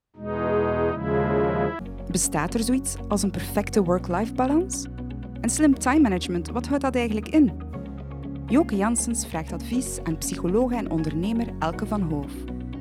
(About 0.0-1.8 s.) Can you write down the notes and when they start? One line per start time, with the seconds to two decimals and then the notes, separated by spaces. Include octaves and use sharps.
0.15 E2 B2 G#3 D#4
0.90 D#2 C#3 F3 G#3 E4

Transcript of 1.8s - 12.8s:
Bestaat er zoiets als een perfecte work-life balans? En slim time management, wat houdt dat eigenlijk in? Joke Janssens vraagt advies aan psycholoog en ondernemer Elke van Hoof.